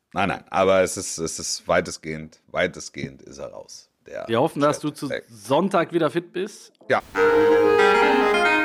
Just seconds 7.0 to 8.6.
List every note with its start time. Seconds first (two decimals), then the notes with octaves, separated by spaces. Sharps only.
7.15 G2 A#4
7.27 G#2
7.39 G#2
7.51 G#2
7.62 G#4
7.78 G3
7.94 A#3
8.03 D4
8.09 C4
8.22 G#3
8.34 F4
8.45 D#4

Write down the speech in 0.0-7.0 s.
nein, nein. Aber es ist, es ist weitestgehend, weitestgehend ist er raus. Der Wir hoffen, dass du zu. Sonntag wieder fit bist, Ja.